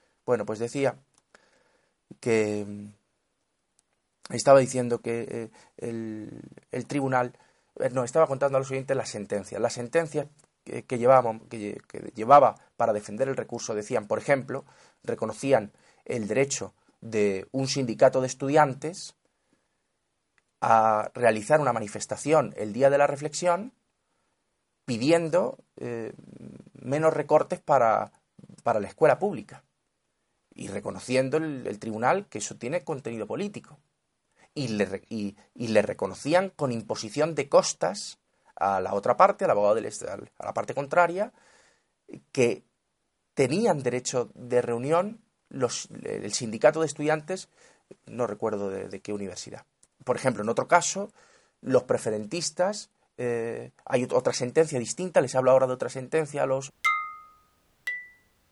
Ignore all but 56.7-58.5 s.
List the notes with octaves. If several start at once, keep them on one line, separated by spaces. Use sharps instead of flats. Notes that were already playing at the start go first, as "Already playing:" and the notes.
D#6 E6 C7
B6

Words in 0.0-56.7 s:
Bueno, pues decía que mm, estaba diciendo que eh, el, tribunal, eh, no, estaba contando a los oyentes las sentencias. Las sentencias que, que llevaba para defender el recurso decían, por ejemplo, reconocían el derecho de un sindicato de estudiantes a realizar una manifestación el día de la reflexión pidiendo eh, menos recortes para, para, la escuela pública y reconociendo el, tribunal que eso tiene contenido político. Y le, y, le, reconocían con imposición de costas a la otra parte, al abogado del, a la parte contraria, que tenían derecho de reunión el sindicato de estudiantes, no recuerdo de, qué universidad. Por ejemplo, en otro caso, los preferentistas eh, hay otra sentencia distinta, les hablo ahora de otra sentencia a los